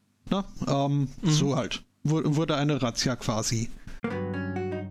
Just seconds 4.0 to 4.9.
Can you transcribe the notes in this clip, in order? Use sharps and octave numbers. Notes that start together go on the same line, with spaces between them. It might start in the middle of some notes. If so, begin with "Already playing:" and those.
A#3
G2 D3 F#3 B3
C#4
F#4
D#4